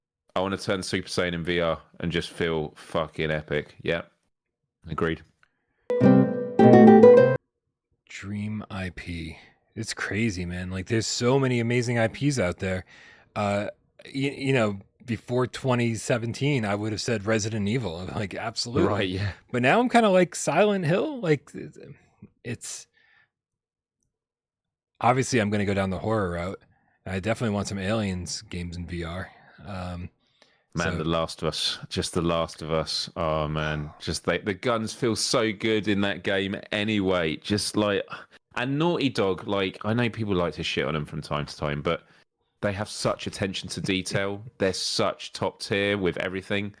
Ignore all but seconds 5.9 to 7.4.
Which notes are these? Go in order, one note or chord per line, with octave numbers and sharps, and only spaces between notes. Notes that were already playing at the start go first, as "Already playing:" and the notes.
Already playing: B4
C3 G3 C4
B2 A3 C4 G4
F#4
G4
B4
C3 C5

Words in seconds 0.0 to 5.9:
I want to turn Super Saiyan in VR and just feel fucking epic. Yeah, agreed.